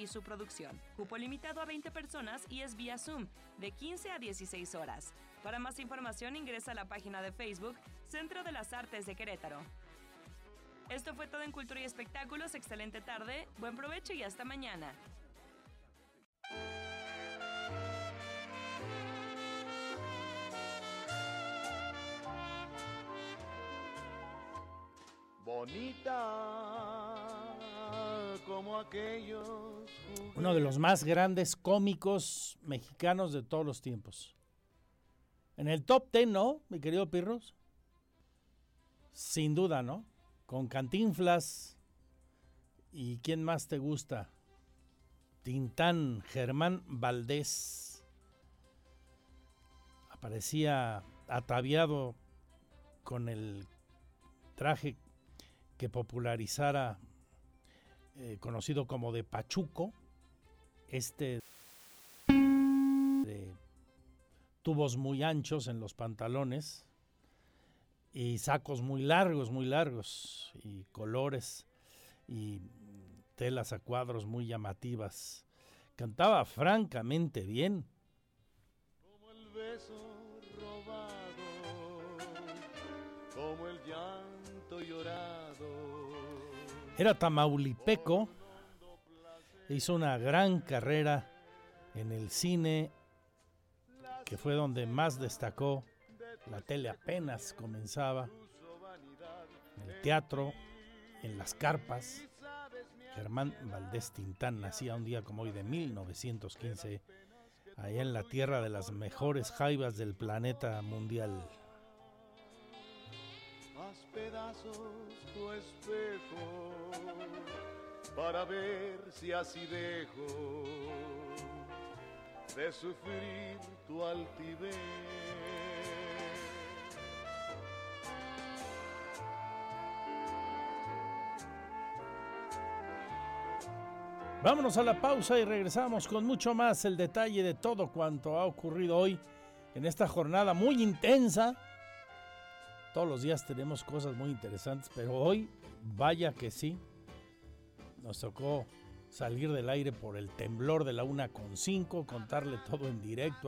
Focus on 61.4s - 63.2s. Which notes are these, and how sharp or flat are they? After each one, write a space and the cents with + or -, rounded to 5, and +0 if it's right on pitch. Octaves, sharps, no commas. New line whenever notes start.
C#4 -35